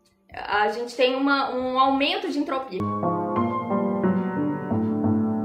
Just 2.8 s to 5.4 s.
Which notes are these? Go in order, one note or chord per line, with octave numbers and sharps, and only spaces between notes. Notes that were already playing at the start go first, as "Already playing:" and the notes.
Already playing: G#2 C#6
F3
A#2 C6
G3
F#3
D3
A2
A2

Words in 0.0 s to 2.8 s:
a gente tem uma, um aumento de entropia.